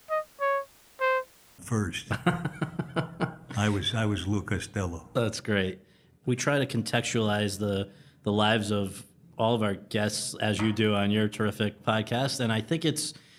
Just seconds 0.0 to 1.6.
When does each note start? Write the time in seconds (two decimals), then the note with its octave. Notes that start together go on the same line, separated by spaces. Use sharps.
0.10 D#5
0.41 C#5
1.01 C5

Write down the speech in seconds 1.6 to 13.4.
First. I was I was Lou Costello. That's great. We try to contextualize the the lives of all of our guests as you do on your terrific podcast, and I think it's